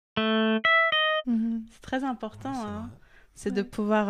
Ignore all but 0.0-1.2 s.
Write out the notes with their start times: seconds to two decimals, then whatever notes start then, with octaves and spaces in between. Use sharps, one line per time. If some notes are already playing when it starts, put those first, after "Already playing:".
0.17 A3
0.65 E5
0.92 D#5